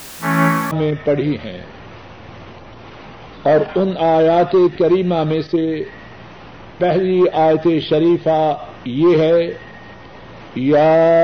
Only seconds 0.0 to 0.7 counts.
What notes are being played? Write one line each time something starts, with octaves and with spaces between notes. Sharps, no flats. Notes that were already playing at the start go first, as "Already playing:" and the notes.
E3 A3 C#4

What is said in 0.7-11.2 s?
میں پڑھی ہیں۔ اور ان آیات کریمہ میں سے پہلی آیت شریفہ یہ ہے، یا